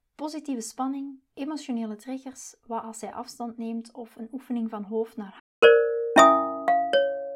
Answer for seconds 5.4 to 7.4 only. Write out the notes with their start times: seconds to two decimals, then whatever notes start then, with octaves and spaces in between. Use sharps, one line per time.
5.62 A#4 C5 D5
6.16 C#4 E4 E5 G#5 D#6
6.68 F5
6.93 C#5